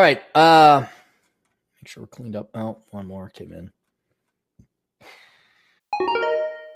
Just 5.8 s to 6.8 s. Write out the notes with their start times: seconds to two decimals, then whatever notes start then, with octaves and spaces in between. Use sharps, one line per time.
5.93 G#5
6.00 F#4
6.08 A#5
6.15 A#4
6.23 D#5